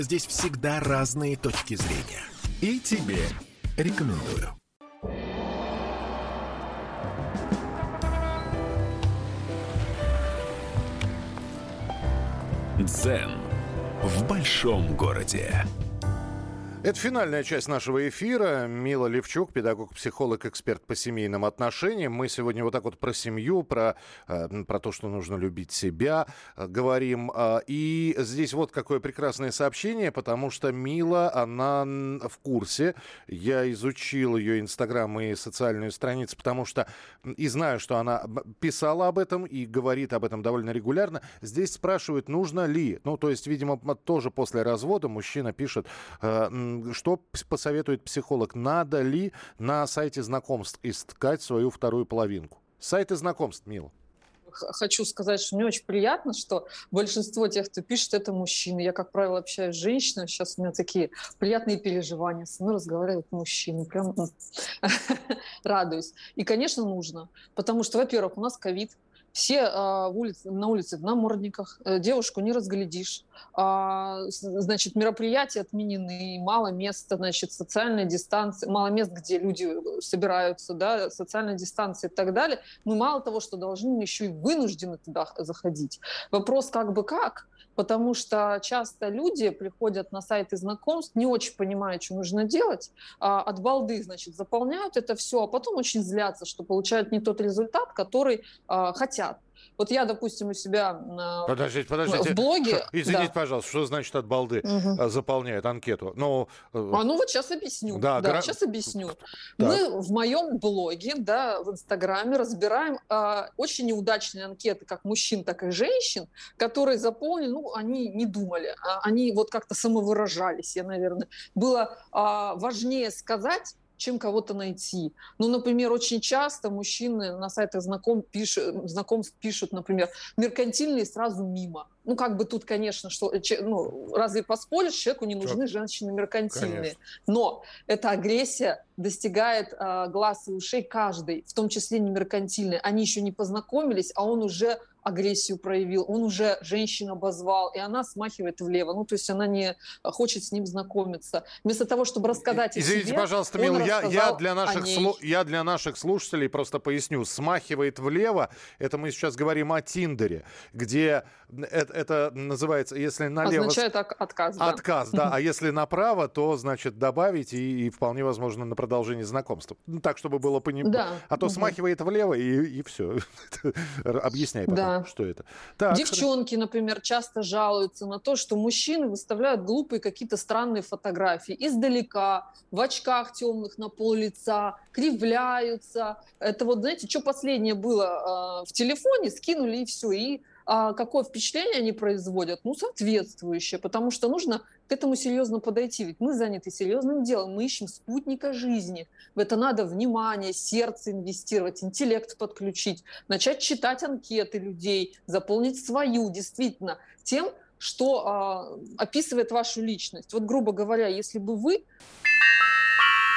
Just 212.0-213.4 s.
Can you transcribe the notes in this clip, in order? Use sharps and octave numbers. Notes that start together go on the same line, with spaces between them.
A6 C7 E7
D6 G6 G#6 A#6 C7 F7
E6
C#6 D6 F6 B6 D7 F#7